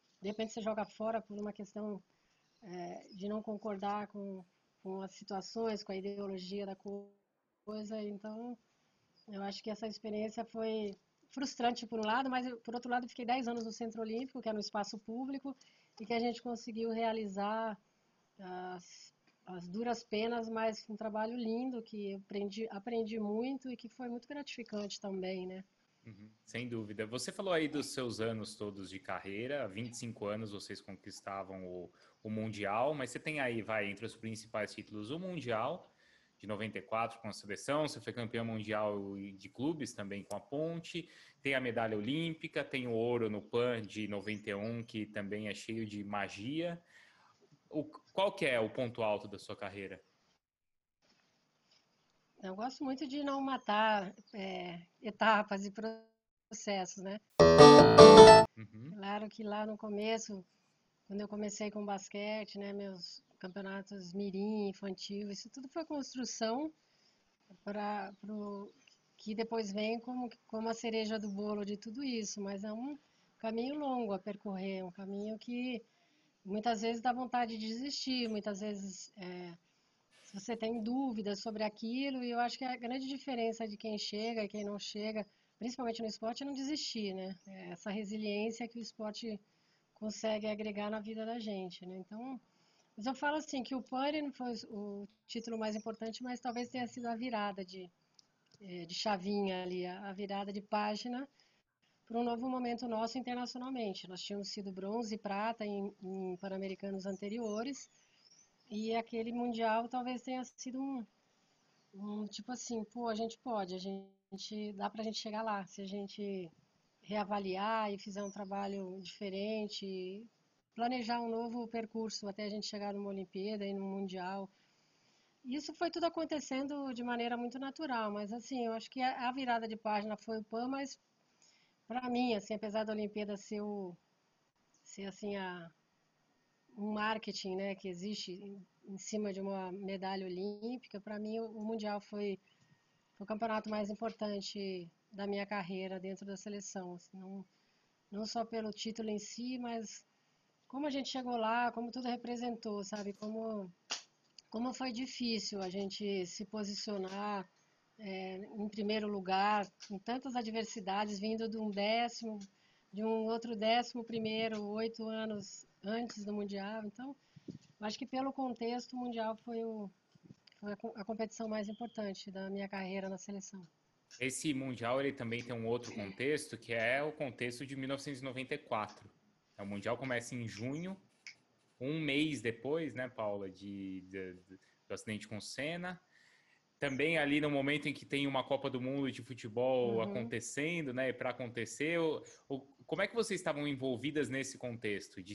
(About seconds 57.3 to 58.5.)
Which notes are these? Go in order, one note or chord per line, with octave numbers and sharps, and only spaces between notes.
E2
D3 B3 D4
A1
G2 E3 A3 D4
A1 E4 A4
E5 A5